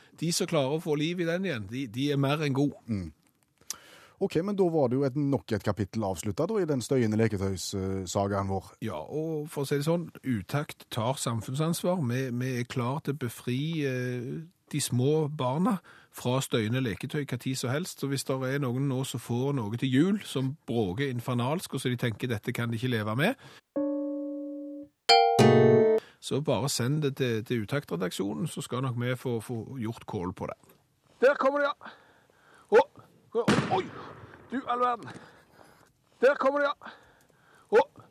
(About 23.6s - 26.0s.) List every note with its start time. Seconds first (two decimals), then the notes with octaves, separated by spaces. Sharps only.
23.76 D4 C#5
25.09 A#4 F5 G5
25.39 A2 C3 A3 A#3 D#4 F#4 G#4